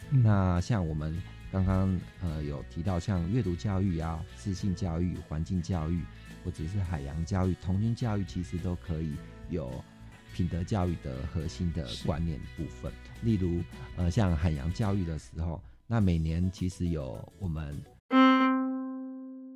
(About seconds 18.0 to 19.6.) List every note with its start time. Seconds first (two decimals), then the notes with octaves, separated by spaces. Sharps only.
18.12 C4